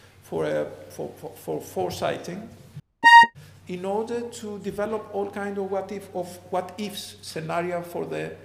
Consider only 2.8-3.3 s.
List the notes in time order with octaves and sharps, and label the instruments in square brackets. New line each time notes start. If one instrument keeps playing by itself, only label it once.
[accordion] A#5